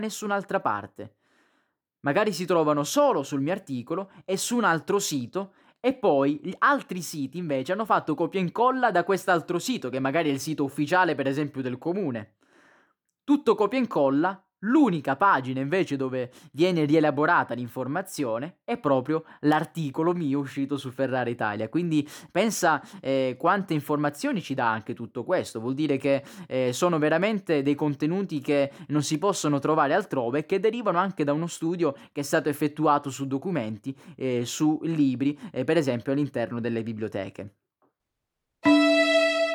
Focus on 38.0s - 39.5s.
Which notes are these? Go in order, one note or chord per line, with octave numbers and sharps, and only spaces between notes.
D4 E5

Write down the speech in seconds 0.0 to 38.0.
nessun'altra parte. Magari si trovano solo sul mio articolo e su un altro sito e poi altri siti invece hanno fatto copia e incolla da quest'altro sito, che magari è il sito ufficiale per esempio del comune. Tutto copia e incolla L'unica pagina invece dove viene rielaborata l'informazione è proprio l'articolo mio uscito su Ferrari Italia. Quindi pensa eh, quante informazioni ci dà anche tutto questo. Vuol dire che eh, sono veramente dei contenuti che non si possono trovare altrove e che derivano anche da uno studio che è stato effettuato su documenti, eh, su libri, eh, per esempio all'interno delle biblioteche.